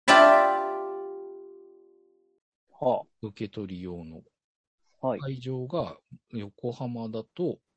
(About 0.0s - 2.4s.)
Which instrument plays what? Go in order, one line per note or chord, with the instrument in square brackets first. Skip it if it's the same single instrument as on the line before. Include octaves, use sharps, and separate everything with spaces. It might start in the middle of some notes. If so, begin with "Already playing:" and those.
[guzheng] F4 G4 D5 E5 A5 B5